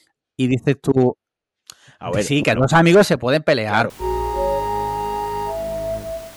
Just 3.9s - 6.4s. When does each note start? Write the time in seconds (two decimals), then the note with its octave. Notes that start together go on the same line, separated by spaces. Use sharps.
4.00 A#1 F#4 G#4 A#5
4.36 G#1 C#5
4.67 G#5
5.46 E5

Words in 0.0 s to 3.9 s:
Y dices tú, A ver, sí, que dos amigos se pueden pelear, claro.